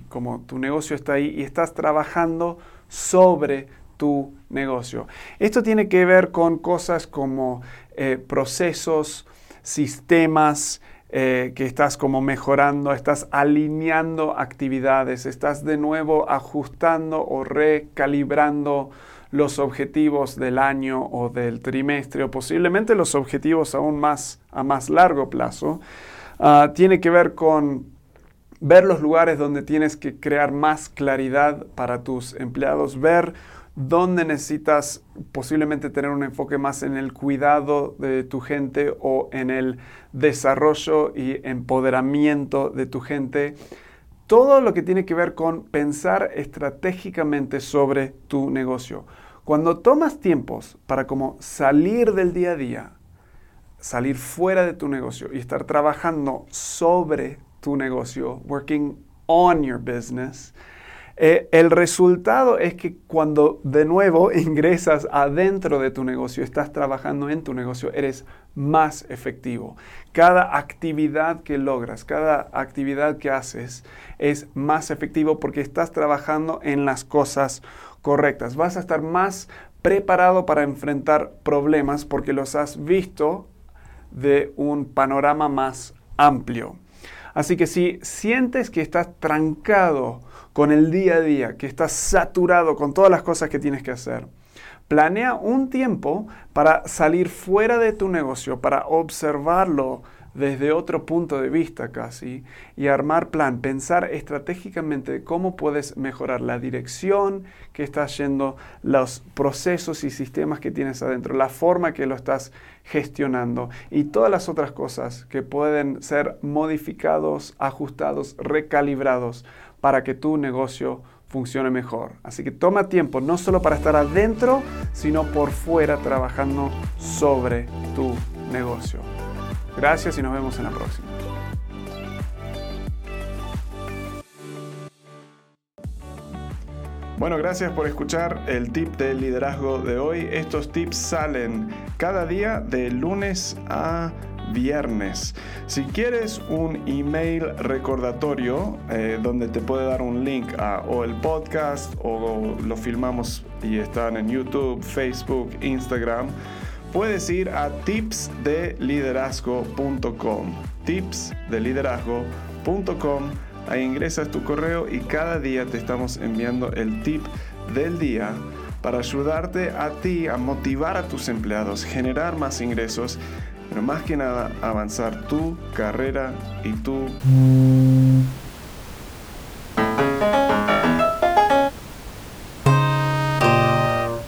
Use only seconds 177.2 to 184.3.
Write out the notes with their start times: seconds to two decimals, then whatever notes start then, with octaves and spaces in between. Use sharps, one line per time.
177.23 C3
179.77 A2
179.98 C#3
180.21 G#3
180.33 C#4
180.49 G#2
180.68 G#1
180.83 E2
180.99 E5
181.22 F4
181.37 G#4
181.50 C#4
182.66 C#3 D#4 C5
183.41 A#2 G4 C5 D#5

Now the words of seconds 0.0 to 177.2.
como tu negocio está ahí y estás trabajando sobre tu negocio. Esto tiene que ver con cosas como eh, procesos, sistemas, eh, que estás como mejorando, estás alineando actividades, estás de nuevo ajustando o recalibrando los objetivos del año o del trimestre o posiblemente los objetivos aún más a más largo plazo. Ah, tiene que ver con ver los lugares donde tienes que crear más claridad para tus empleados, ver dónde necesitas posiblemente tener un enfoque más en el cuidado de tu gente o en el desarrollo y empoderamiento de tu gente. Todo lo que tiene que ver con pensar estratégicamente sobre tu negocio. Cuando tomas tiempos para como salir del día a día, salir fuera de tu negocio y estar trabajando sobre tu negocio, working on your business, eh, el resultado es que cuando de nuevo ingresas adentro de tu negocio, estás trabajando en tu negocio, eres más efectivo. Cada actividad que logras, cada actividad que haces es más efectivo porque estás trabajando en las cosas correctas. Vas a estar más preparado para enfrentar problemas porque los has visto de un panorama más amplio. Así que si sientes que estás trancado con el día a día, que estás saturado con todas las cosas que tienes que hacer, planea un tiempo para salir fuera de tu negocio, para observarlo desde otro punto de vista casi y armar plan, pensar estratégicamente cómo puedes mejorar la dirección que estás yendo, los procesos y sistemas que tienes adentro, la forma que lo estás gestionando y todas las otras cosas que pueden ser modificados, ajustados, recalibrados para que tu negocio funcione mejor. Así que toma tiempo no solo para estar adentro, sino por fuera trabajando sobre tu negocio. Gracias y nos vemos en la próxima. Bueno, gracias por escuchar el tip del liderazgo de hoy. Estos tips salen cada día de lunes a viernes. Si quieres un email recordatorio eh, donde te puede dar un link a o el podcast o lo filmamos y están en YouTube, Facebook, Instagram puedes ir a tipsdeliderazgo.com. Tipsdeliderazgo.com. Ahí ingresas tu correo y cada día te estamos enviando el tip del día para ayudarte a ti a motivar a tus empleados, generar más ingresos, pero más que nada avanzar tu carrera y tu